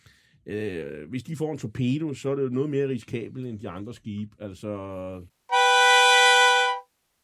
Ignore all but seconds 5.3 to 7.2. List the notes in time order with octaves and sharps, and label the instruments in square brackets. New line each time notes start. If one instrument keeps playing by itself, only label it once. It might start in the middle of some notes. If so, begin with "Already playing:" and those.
[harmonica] B4 G5 B5